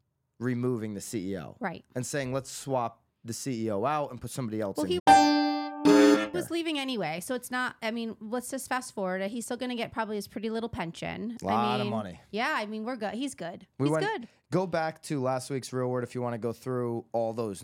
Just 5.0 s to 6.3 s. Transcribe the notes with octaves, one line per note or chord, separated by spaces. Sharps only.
D4 G5
F2 G#2 D4 G#4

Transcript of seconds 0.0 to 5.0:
removing the CEO. Right. And saying, let's swap the CEO out and put somebody else Well, he here.